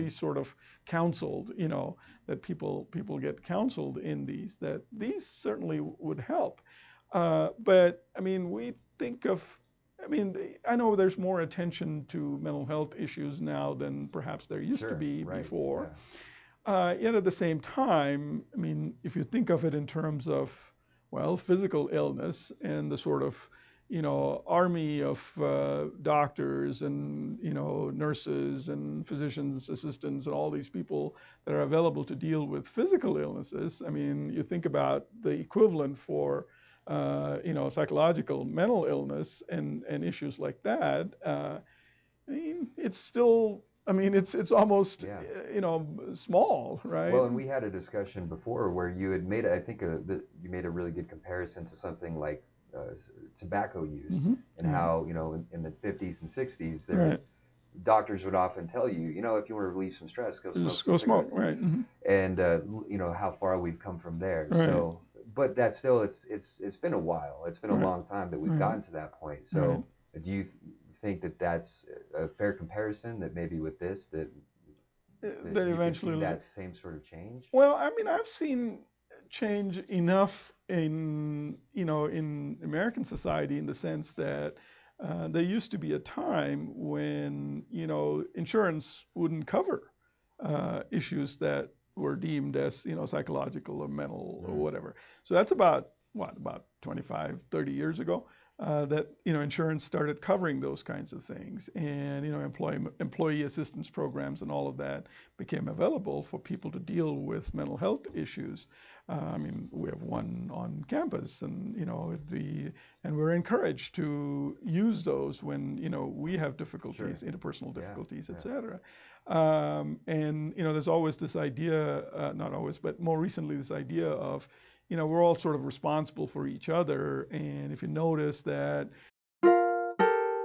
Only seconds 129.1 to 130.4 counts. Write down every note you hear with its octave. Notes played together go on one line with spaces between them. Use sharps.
F4 A#4 F5
G4 A4 A#4